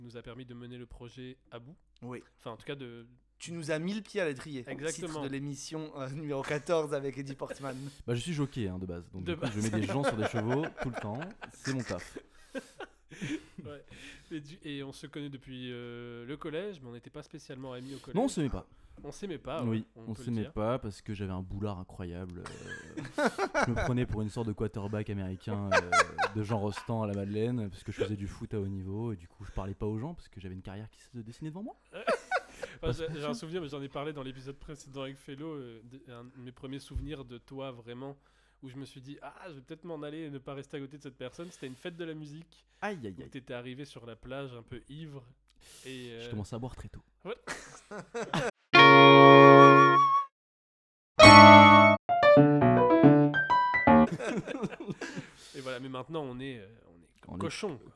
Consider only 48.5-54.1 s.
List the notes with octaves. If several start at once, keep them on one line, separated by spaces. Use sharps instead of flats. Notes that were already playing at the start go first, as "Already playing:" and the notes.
C#3 F4 A#4 C#6
G#2 D4 D#5 E5 C#6
F5
D5
D3
B1
B4
E4
D3
G6
B5
B6
D#2